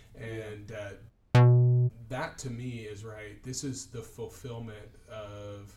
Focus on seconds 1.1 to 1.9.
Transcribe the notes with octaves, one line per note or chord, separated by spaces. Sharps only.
B2